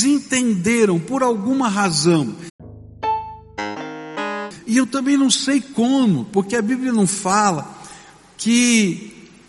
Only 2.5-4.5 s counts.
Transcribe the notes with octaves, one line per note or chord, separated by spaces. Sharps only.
G#1 D#2
A4 A5
G#2
D#3 C4 F5
G#3 D4 B5 D#6 G#6